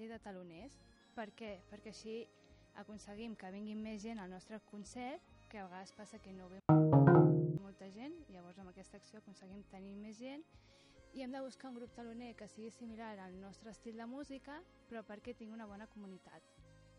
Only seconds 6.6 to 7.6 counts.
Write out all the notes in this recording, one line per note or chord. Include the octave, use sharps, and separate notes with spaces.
D#3
C#3
F3
D#3